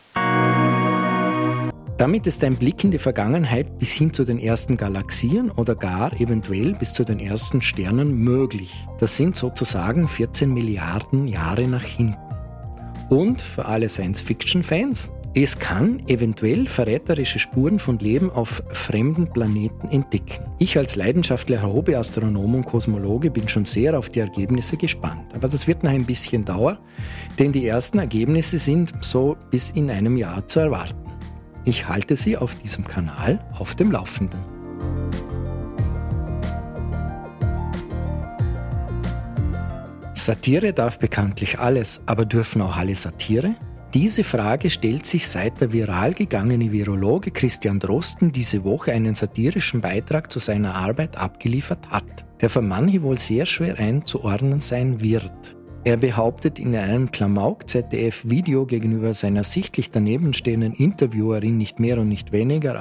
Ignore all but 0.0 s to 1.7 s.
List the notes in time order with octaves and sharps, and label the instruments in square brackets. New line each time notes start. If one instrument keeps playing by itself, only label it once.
[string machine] B2 D#4 [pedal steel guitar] F#3 A#3 [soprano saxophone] C#6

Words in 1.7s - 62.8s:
Damit ist ein Blick in die Vergangenheit bis hin zu den ersten Galaxien oder gar eventuell bis zu den ersten Sternen möglich. Das sind sozusagen 14 Milliarden Jahre nach hinten. Und für alle Science-Fiction-Fans, es kann eventuell verräterische Spuren von Leben auf fremden Planeten entdecken. Ich als leidenschaftlicher Hobbyastronom und Kosmologe bin schon sehr auf die Ergebnisse gespannt. Aber das wird noch ein bisschen dauern, denn die ersten Ergebnisse sind so bis in einem Jahr zu erwarten. Ich halte Sie auf diesem Kanal auf dem Laufenden. Satire darf bekanntlich alles, aber dürfen auch alle Satire? Diese Frage stellt sich seit der viral gegangene Virologe Christian Drosten diese Woche einen satirischen Beitrag zu seiner Arbeit abgeliefert hat, der für manche wohl sehr schwer einzuordnen sein wird. Er behauptet in einem Klamauk-ZDF-Video gegenüber seiner sichtlich danebenstehenden Interviewerin nicht mehr und nicht weniger,